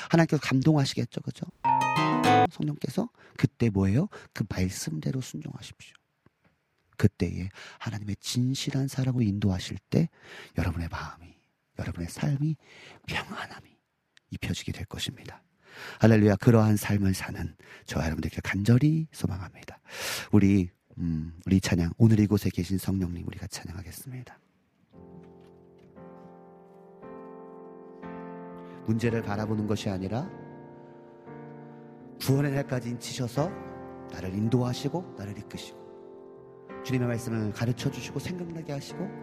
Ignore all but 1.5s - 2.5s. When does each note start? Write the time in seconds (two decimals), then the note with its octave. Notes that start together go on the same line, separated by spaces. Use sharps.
1.65 C3 A5 A#5
1.81 D#5
1.96 D#3 F#3 D#4 E5 C6
2.12 B3
2.24 A2 D#3 B3 C4 F#5